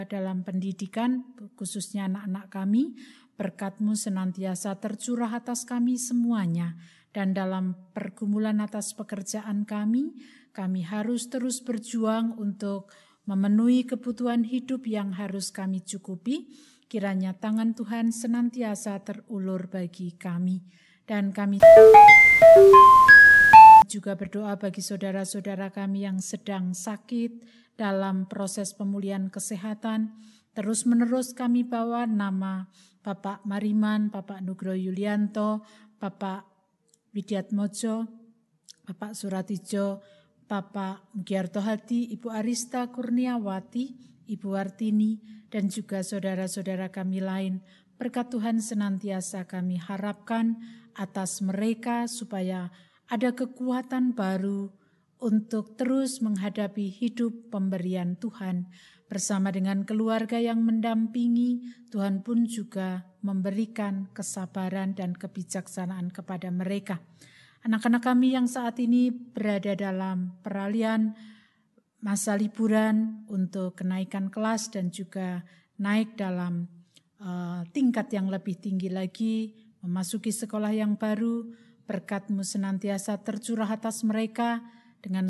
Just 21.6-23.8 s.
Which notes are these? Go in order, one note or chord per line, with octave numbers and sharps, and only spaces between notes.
E5
A4
G#5
C7
E5
G4
C6
G#6
A5